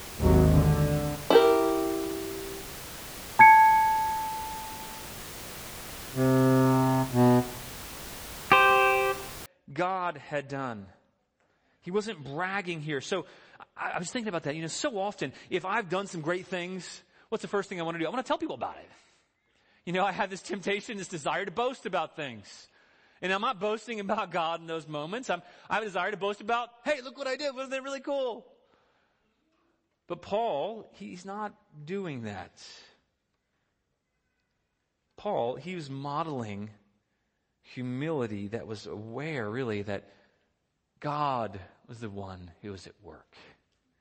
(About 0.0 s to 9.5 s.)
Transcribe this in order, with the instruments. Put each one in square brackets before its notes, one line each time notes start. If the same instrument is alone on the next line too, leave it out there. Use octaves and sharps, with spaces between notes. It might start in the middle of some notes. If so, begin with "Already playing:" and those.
[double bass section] G#1 D#2 G#2 F#3
D3
[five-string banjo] E4 G4 A#4
[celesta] A5 G#6 C#7
[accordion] C3
B2
[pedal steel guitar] G4 C5